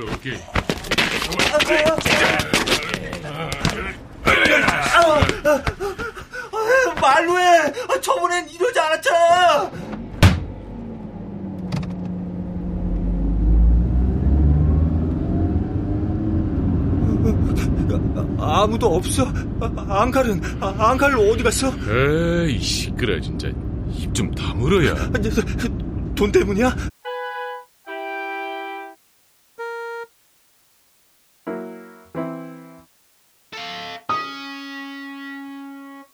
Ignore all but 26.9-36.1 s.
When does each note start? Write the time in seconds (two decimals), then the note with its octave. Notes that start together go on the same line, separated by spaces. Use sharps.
27.05 B4 G#5
27.88 E4 G4 G5
29.59 A#4
31.47 F#3 A#3 E4
32.15 E3 C4 E4
33.53 A4 F5
34.09 C#4 D#6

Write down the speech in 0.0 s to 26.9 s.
오케이. 아, 말로 해! 아, 저번엔 이러지 않았잖아! 아, 아무도 없어. 아, 앙칼은, 아, 앙칼 어디 갔어? 에이, 시끄러, 진짜. 입좀 다물어야. 돈 때문이야?